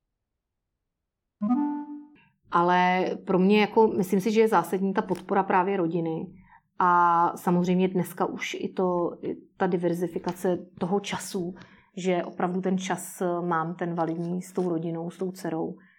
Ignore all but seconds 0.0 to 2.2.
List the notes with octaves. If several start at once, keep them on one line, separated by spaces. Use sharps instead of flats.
G#3
B3
D4